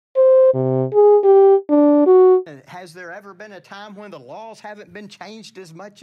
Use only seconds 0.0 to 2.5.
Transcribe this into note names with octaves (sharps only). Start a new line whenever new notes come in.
C5
C3
G#4
G4
D4
F#4